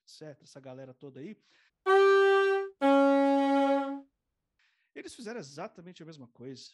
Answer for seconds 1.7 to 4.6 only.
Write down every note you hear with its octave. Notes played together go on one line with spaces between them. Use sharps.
G4
C#4